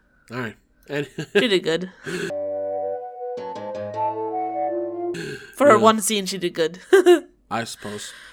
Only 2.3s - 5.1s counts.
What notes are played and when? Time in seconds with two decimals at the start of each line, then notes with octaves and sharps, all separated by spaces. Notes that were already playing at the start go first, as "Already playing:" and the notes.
Already playing: G2 G3 F#5
2.43 B4
2.61 F#5
2.80 B4
2.99 F#5
3.18 B4
3.37 F#2 F#3 A5
3.55 G#2 G#3 C5
3.75 G#2 G#3 D#5
3.94 A2 A3 A5
4.13 A4
4.31 F#5
4.51 D5
4.71 F4
4.90 F5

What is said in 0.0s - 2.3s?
Alright. And she did good.